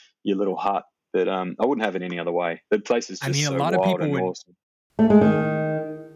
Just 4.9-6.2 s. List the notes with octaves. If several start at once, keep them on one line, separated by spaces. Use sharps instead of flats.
A3
G#3
D#3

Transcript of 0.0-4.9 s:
your little hut. But um, I wouldn't have it any other way. The place is I just mean, a so lot of people would- awesome.